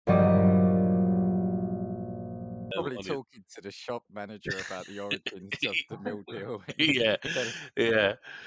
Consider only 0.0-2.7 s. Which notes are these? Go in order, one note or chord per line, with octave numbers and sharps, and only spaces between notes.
A#1 G2 F#3 G3 D5 D#5